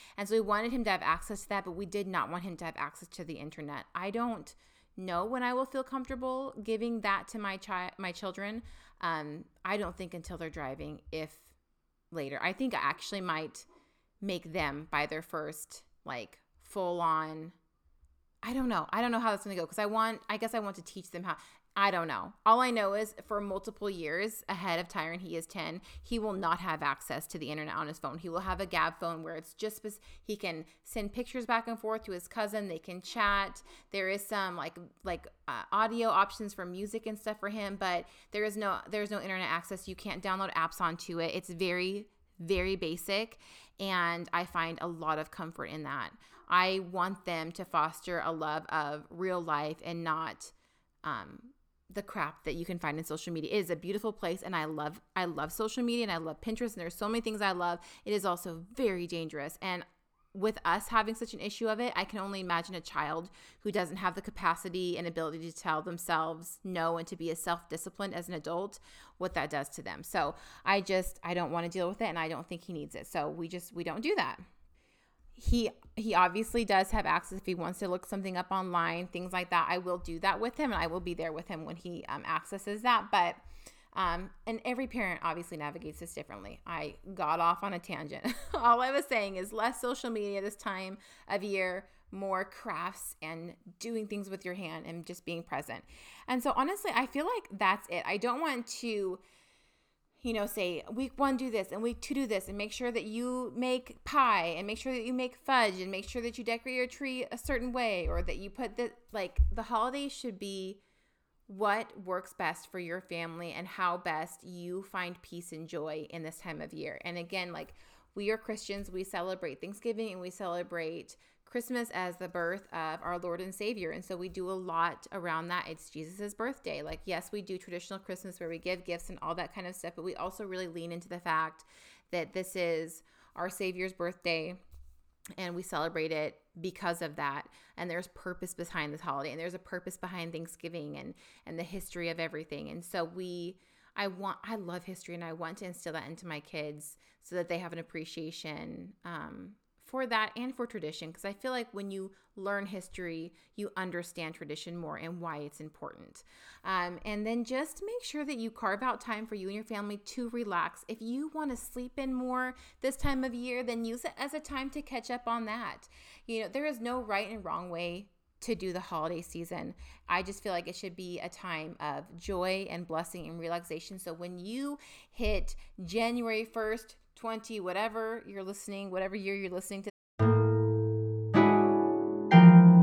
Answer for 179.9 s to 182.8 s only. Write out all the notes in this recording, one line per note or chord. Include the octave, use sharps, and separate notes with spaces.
A2 A#3
G#3 C#4 D4 E4 F#4 G#4
E3 F3 A#4 G5 C7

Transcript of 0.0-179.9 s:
And so we wanted him to have access to that, but we did not want him to have access to the internet. I don't know when I will feel comfortable giving that to my child, my children. Um, I don't think until they're driving, if later. I think I actually might make them buy their first like full on I don't know. I don't know how that's going to go because I want I guess I want to teach them how I don't know. All I know is for multiple years ahead of Tyron, he is 10, he will not have access to the internet on his phone. He will have a Gabb phone where it's just he can send pictures back and forth to his cousin, they can chat. There is some like like uh, audio options for music and stuff for him, but there is no there's no internet access. You can't download apps onto it. It's very very basic and I find a lot of comfort in that. I want them to foster a love of real life and not um, the crap that you can find in social media. It is a beautiful place and I love I love social media and I love Pinterest and there's so many things I love. It is also very dangerous and with us having such an issue of it, I can only imagine a child who doesn't have the capacity and ability to tell themselves no and to be as self-disciplined as an adult, what that does to them. So, I just I don't want to deal with it and I don't think he needs it. So, we just we don't do that he he obviously does have access if he wants to look something up online things like that i will do that with him and i will be there with him when he um, accesses that but um, and every parent obviously navigates this differently. I got off on a tangent. All i was saying is less social media this time of year more crafts and doing things with your hand and just being present. And so honestly i feel like that's it. I don't want to you know, say week one do this and week two do this and make sure that you make pie and make sure that you make fudge and make sure that you decorate your tree a certain way or that you put the like the holidays should be what works best for your family and how best you find peace and joy in this time of year. And again, like we are Christians, we celebrate Thanksgiving and we celebrate Christmas as the birth of our Lord and Savior. And so we do a lot around that. It's Jesus's birthday. Like, yes, we do traditional Christmas where we give gifts and all that kind of stuff, but we also really lean into the fact that this is our Savior's birthday and we celebrate it because of that. And there's purpose behind this holiday and there's a purpose behind thanksgiving and and the history of everything. And so we i want i love history and i want to instill that into my kids so that they have an appreciation um, for that and for tradition because I feel like when you learn history, you understand tradition more and why it's important. Um, and then just make sure that you carve out time for you and your family to relax. If you want to sleep in more this time of year, then use it as a time to catch up on that. You know, there is no right and wrong way to do the holiday season. I just feel like it should be a time of joy and blessing and relaxation. So when you hit January 1st, 20, whatever you're listening, whatever year you're listening to